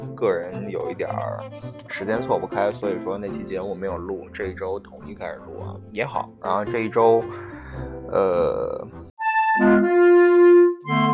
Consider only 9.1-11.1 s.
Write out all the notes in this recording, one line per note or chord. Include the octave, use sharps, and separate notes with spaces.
A5
G#3 B3 F4
F4
D3 A3 B3 C6